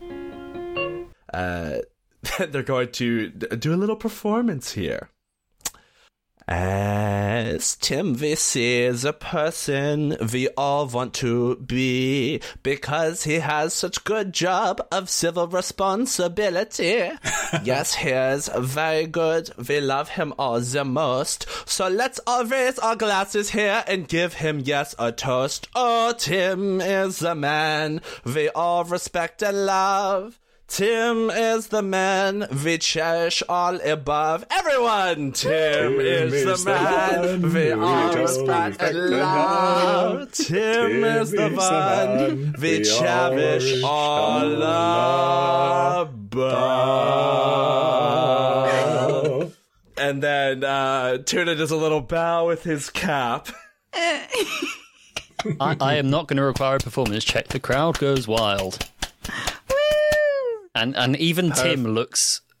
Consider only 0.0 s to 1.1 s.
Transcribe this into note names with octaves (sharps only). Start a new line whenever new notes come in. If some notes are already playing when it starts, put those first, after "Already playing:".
Already playing: F4
C#4
F4
F4
D#3 C#5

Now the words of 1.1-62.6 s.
uh, they're going to do a little performance here. As Tim, this is a person we all want to be because he has such good job of civil responsibility. yes, he is very good. We love him all the most. So let's all raise our glasses here and give him yes a toast. Oh, Tim is a man we all respect and love. Tim is the man we cherish all above. Everyone, Tim, is, is the man we we all all respect respect and and love. love. Tim, Tim is the is the one man we we cherish all above. And then uh, Tuna does a little bow with his cap. I, I am not going to require a performance check. The crowd goes wild, Woo! And and even Tim looks